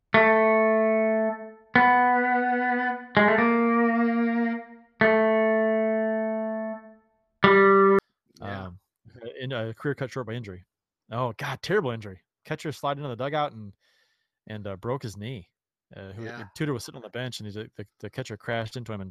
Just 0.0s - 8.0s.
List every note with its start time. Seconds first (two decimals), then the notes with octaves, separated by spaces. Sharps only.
0.14 A3
1.76 B3
3.17 G#3
3.28 A3
3.38 A#3
5.01 A3
7.44 G3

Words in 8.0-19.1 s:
Yeah. um, in a career cut short by injury. Oh God, terrible injury. Catcher slid into the dugout and and uh, broke his knee. Uh, who, Yeah. Tudor was sitting on the bench and he's, the, the catcher crashed into him and